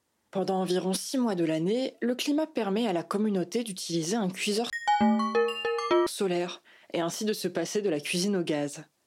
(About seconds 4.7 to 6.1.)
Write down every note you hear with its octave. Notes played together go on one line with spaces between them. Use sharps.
A#6
G#5
A3
C#6
A#4
F7
A#4
D6
F4